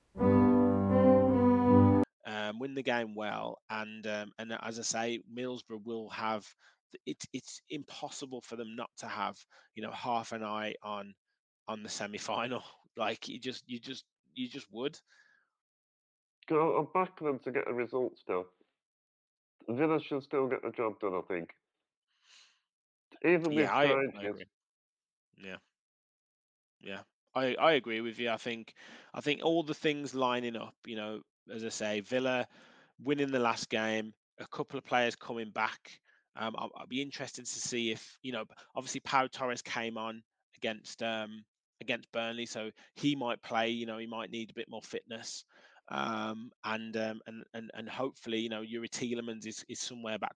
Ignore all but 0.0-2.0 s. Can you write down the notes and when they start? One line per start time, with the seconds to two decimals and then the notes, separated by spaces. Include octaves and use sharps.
0.17 G2 B3
0.92 C4
1.29 B3
1.67 G2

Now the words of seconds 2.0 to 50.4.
um, win the game well, and um, and as I say, Middlesbrough will have. It's it's impossible for them not to have you know half an eye on on the semi final. Like you just you just you just would. Go I'm back them to get a result still. Villa should still get the job done, I think. Even with yeah, changes. Yeah. Yeah. I, I agree with you. I think I think all the things lining up, you know, as I say, Villa winning the last game, a couple of players coming back. Um, I'll, I'll, be interested to see if you know. Obviously, Pau Torres came on against um, against Burnley, so he might play. You know, he might need a bit more fitness. Um, and, um, and and and hopefully, you know, Youri Tielemans is, is somewhere back